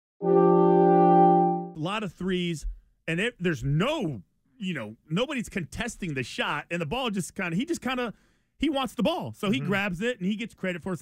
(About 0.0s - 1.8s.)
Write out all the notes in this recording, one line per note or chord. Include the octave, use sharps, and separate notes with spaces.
F3 D4 G4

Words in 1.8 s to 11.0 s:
a lot of threes, and it, there's no, you know, nobody's contesting the shot, and the ball just kind of he just kind of he wants the ball, so he grabs it and he gets credit for it. It's